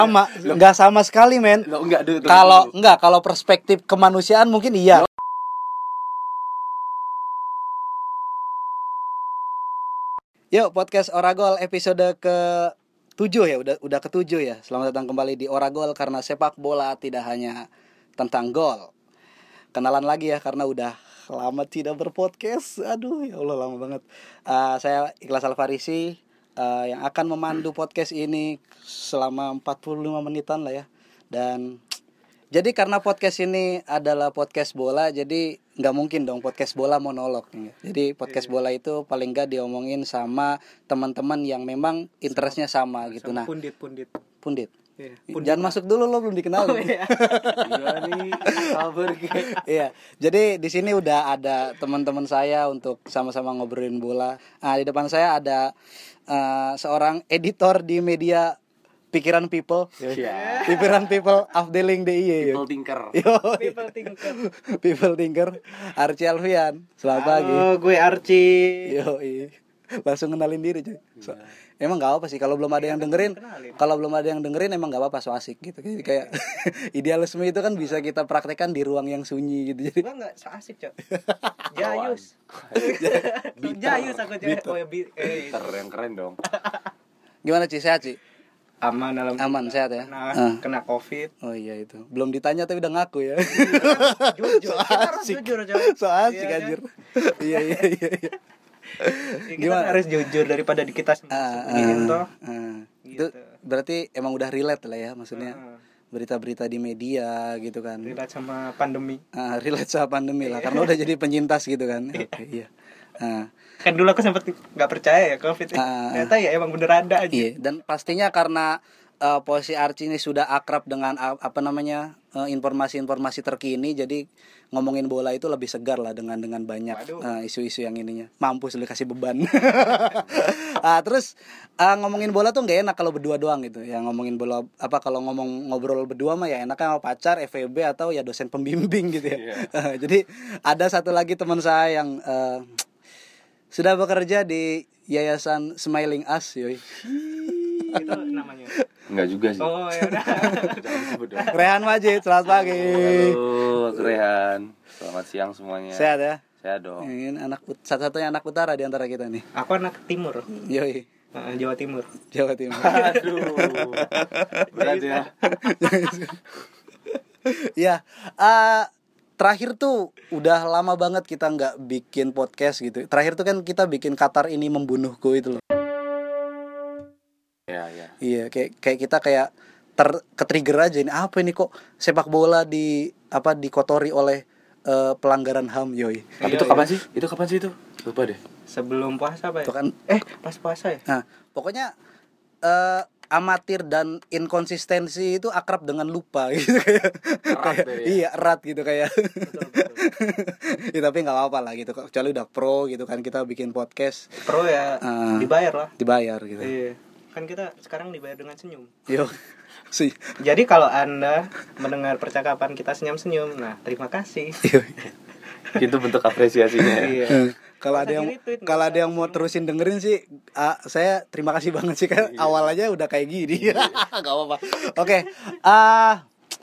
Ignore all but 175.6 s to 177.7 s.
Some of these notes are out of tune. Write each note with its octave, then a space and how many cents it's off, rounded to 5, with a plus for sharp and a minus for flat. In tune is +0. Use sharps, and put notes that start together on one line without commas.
D4 -35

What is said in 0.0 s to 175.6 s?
sama, nggak sama sekali men. Enggak Kalau dulu. nggak, kalau perspektif kemanusiaan mungkin iya. Yuk podcast Oragol episode ke 7 ya, udah udah ke 7 ya. Selamat datang kembali di Oragol karena sepak bola tidak hanya tentang gol. Kenalan lagi ya karena udah lama tidak berpodcast. Aduh ya Allah lama banget. Eh, saya Ikhlas Alfarisi eh, yang akan memandu podcast ini selama 45 menitan lah ya. Dan jadi karena podcast ini adalah podcast bola, jadi nggak mungkin dong podcast bola monolog. Jadi podcast bola itu paling nggak diomongin sama teman-teman yang memang interestnya sama gitu. Nah, Pundit-pundit. pundit. Iya. Jangan masuk dulu lo belum dikenal. Iya nih kabar kayak Iya, jadi di sini udah ada teman-teman saya untuk sama-sama ngobrolin bola. Nah, di depan saya ada eh, seorang editor di media Pikiran People. Iya. Pikiran People Afdeling DIY. people thinker Yo, People thinker. People Thinker Archie Alfian. Selamat pagi. Halo, gue Archie. Yo, langsung kenalin diri cuy. So- emang nggak apa sih kalau belum ada yang dengerin, kalau belum ada yang dengerin emang nggak apa-apa so asik gitu. Jadi kayak idealisme itu kan bisa kita praktekkan di ruang yang sunyi gitu. Jadi Gua enggak so asik, Cok. Jayus. Jayus aku Jayus. Oh ya, bi- eh, yang keren dong gimana Ci? Sehat Ci? Aman dalam Aman sehat ya? kena, Ah. kena covid Oh iya itu. Belum ditanya tapi udah ngaku ya. jujur So kita harus jujur. So asik Iya, anjir. Iya iya iya iya. Ya, kita Gimana? harus jujur daripada di kita Ah, sembunyiin ah, toh ah. Itu Gitu. berarti emang udah relate lah ya maksudnya. Ah. Berita-berita di media gitu kan. relate sama pandemi Ah, relate sama pandemi lah karena udah jadi penyintas gitu kan. Oke, iya. Ah, kan dulu aku sempat nggak percaya ya covid Ah. ternyata ya emang bener ada aja. Iya dan pastinya karena eh, posisi Archie ini sudah akrab dengan a- apa namanya eh, informasi-informasi terkini jadi ngomongin bola itu lebih segar lah dengan dengan banyak eh, isu-isu yang ininya. Mampus lu kasih beban. Ah, terus ah, ngomongin bola tuh nggak enak kalau berdua doang gitu. Ya ngomongin bola apa kalau ngomong ngobrol berdua mah ya enaknya sama pacar FEB atau ya dosen pembimbing gitu ya. Iya. jadi ada satu lagi teman saya yang eh, sudah bekerja di Yayasan Smiling Us yoi. itu namanya Enggak juga sih oh ya udah Jangan disebut dong Rehan Majid, selamat pagi. Halo, Rehan. Selamat siang semuanya. Sehat ya? Sehat dong. Ini anak satu-satunya anak utara di antara kita nih. aku anak timur Yoi, Eh, Jawa Timur Jawa Timur. Aduh. Berat ya. ya, eh, terakhir tuh udah lama banget kita nggak bikin podcast gitu. Terakhir tuh kan kita bikin Qatar ini membunuhku itu loh.